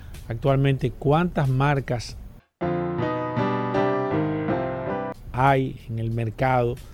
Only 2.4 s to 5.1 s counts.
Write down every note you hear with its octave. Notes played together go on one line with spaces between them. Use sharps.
F2 D3 F3 C4 F4
B2 B3 D#4
B2 G3 D4
C3 G3 D4 G4
G#1 G#2 D#3
C2 C3 F3 C4 F4
C3 G3 D4 G4 B4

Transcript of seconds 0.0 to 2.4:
actualmente cuántas marcas